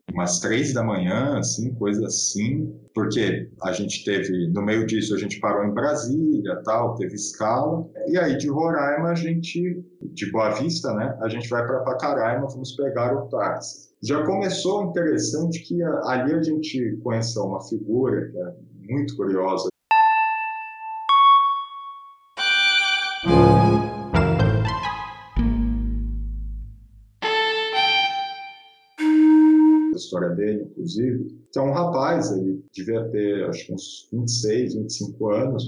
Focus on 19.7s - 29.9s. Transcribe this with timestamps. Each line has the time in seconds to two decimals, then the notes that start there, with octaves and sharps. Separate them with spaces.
19.91 A5
21.09 C#6
22.37 G5 D6 F#6
23.29 C#2 A2 F3 G#3 G#5
24.13 C#2 F#2 E3 A#4 F5 E7
24.38 G#1 A2 C5 G6
24.65 A5 B5 C6
24.83 G#5 B5 D#6
25.36 G#1 A#3
27.22 A4
27.74 G5
28.99 D#4